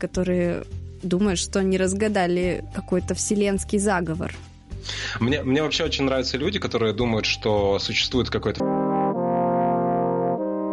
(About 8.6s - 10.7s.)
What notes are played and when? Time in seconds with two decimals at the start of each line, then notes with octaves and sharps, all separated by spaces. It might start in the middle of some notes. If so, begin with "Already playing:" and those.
Already playing: D#3 G3 C4
9.11 C3 F3 A#3
10.33 G3 D#4 C5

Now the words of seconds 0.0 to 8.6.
которые думают, что они разгадали какой-то вселенский заговор. Мне, мне вообще очень нравятся люди, которые думают, что существует какой-то